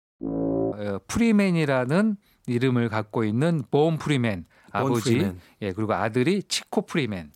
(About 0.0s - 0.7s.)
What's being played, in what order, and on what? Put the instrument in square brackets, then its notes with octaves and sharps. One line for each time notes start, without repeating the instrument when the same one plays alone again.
[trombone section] A1